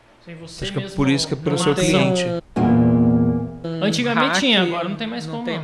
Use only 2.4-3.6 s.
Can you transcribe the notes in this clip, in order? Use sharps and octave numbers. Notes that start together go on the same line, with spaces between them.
E2 A#2 A#3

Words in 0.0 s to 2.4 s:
Sem você Acho que é mesmo. por isso que é pelo seu cliente.